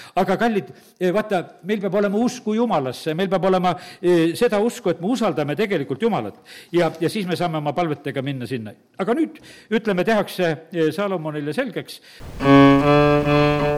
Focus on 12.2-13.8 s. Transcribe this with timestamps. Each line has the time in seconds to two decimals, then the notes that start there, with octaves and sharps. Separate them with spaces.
12.42 C#3
12.85 D3
13.26 D3